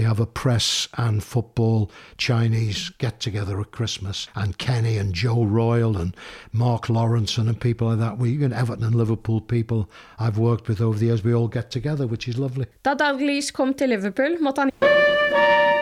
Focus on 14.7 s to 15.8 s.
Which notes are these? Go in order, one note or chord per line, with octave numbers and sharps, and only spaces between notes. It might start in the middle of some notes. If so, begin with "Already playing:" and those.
D5
D5 A#5